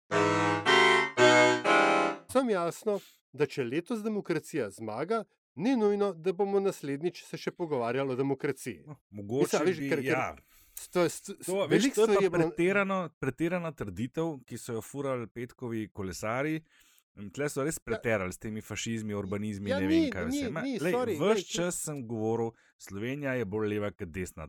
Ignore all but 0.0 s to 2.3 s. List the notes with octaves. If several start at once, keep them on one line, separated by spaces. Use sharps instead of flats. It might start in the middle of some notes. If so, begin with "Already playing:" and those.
G#2 E3
C#3 A3 F#4 G4 A#5 C6
B2 D#4
E3 G3 G#3 C4 D4 F4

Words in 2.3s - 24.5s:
vsem no. jasno, da če letos demokracija zmaga, ni nujno, da bomo naslednjič se še pogovarjali o demokraciji. No, mogoče bi bilo. Ja. To je, to, veš, to je pretirana, pretirana trditev, ki so jo furali petkovi kolesari. Tle so res preterali s temi fašizmi, urbanizmi. Ja, ne vem, kaj vse. Ves čas sem govoril, Slovenija je bolj leva kot desna.